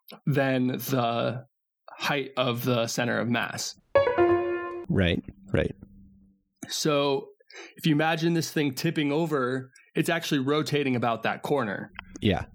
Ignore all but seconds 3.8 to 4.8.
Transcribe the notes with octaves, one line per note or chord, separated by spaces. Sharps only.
C#5
B4
F4
F4